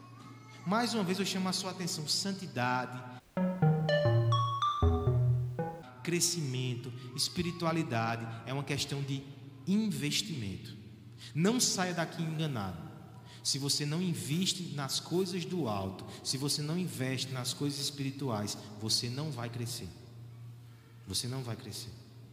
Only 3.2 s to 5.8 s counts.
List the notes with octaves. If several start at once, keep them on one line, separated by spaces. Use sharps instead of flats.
F#3
D#3
D5
A#2
C#6
D6
E2
B2
E3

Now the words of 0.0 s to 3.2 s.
Mais uma vez eu chamo a sua atenção: santidade,